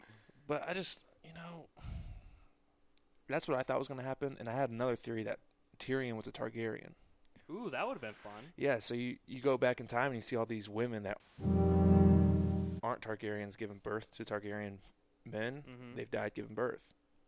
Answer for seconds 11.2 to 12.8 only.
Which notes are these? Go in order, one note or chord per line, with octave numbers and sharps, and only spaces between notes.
F2 B2 D#3 G3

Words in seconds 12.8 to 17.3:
aren't Targaryens giving birth to Targaryen men. Mhm. They've died giving birth.